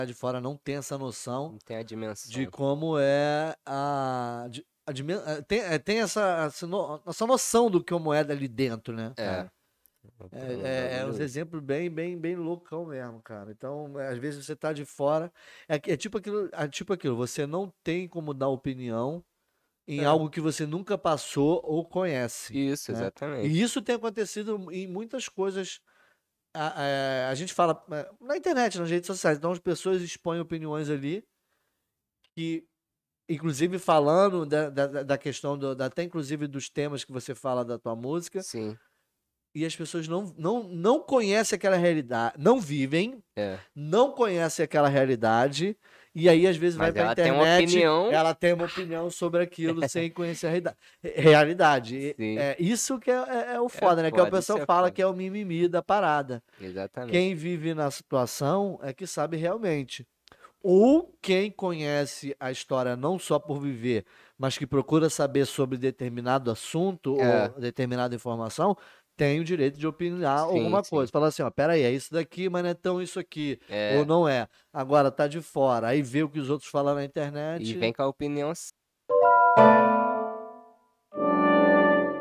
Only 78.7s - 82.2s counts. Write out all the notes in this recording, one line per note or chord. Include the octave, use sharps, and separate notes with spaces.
B4 D5 C6
F5 B5 F6
A3 B3 D5
F#1 G#3 D4 D5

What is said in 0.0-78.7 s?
de fora não tem essa noção Não tem a dimensão. de como é a, de- tem, eh, tem essa, essa, no- essa noção do que é dali dentro, né? É. Um É, é, é uns exemplos bem, bem, bem loucão mesmo, cara. Então, é, às vezes você tá de fora. É, é tipo aquilo, é tipo aquilo, você não tem como dar opinião em É. algo que você nunca passou ou conhece. Isso, né? exatamente. E isso tem acontecido em muitas coisas. A, a- a gente fala é, na internet, nas redes sociais. Então as pessoas expõem opiniões ali que, inclusive falando da, da, da questão, do, da- até inclusive dos temas que você fala da tua música, Sim, e as pessoas não, não, não conhecem aquela realidade, não vivem, é. não conhecem aquela realidade, e aí às vezes vai Mas pra ela tem uma internet, opinião. ela tem uma opinião sobre aquilo sem conhecer a realida- realidade. Sim. É isso que é, é- é o foda, né? Que o pessoal é fala foda. que é o mimimi da parada. Exatamente. Quem vive na situação é que sabe realmente. Ou quem conhece a história não só por viver, mas que procura saber sobre determinado assunto É. ou determinada informação, tem o direito de opinar Sim, alguma sim. coisa. Fala assim, ó, peraí, é isso daqui, mas não é tão isso aqui. É. Ou não é. Agora tá de fora. Aí vê o que os outros falam na internet. E vem com a opinião,